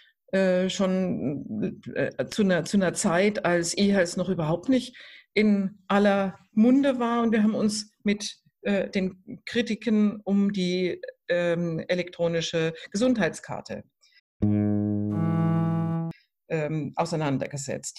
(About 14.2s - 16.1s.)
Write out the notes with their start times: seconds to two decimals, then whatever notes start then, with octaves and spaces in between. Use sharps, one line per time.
14.42 G#2
15.12 E3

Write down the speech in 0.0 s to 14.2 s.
äh, schon äh, zu, einer, zu einer Zeit, als E-Health noch überhaupt nicht in aller Munde war. Und wir haben uns mit äh, den Kritiken um die ähm, elektronische Gesundheitskarte